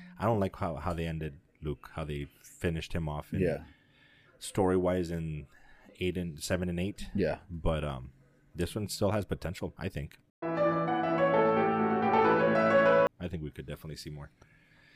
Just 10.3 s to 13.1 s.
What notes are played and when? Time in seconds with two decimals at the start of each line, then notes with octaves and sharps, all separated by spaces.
10.42 E3 E5
10.57 D5
10.65 E3
10.72 D5
10.88 E3 F#5
11.03 E5
11.10 E3
11.18 C#5
11.33 A2 A4
11.56 A2 G4
11.79 A2 F#4
11.90 F#4
12.02 A2 G4
12.13 A4
12.24 E3 B4
12.39 C#5
12.47 A2
12.55 E5
12.70 E3 C#5
12.86 B4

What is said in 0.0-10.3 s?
I don't like how, how they ended Luke, how they finished him off. In yeah, story wise in eight and seven and eight. yeah. But um, this one still has potential. I think.